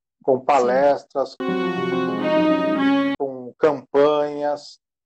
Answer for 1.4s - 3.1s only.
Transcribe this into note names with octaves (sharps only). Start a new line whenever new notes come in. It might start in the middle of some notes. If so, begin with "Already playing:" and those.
Already playing: C4 F#4
F#3
F3
C3
C4
G#3
F3 D#4
F#2
C#4
G#3
C3 C#4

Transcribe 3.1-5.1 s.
com campanhas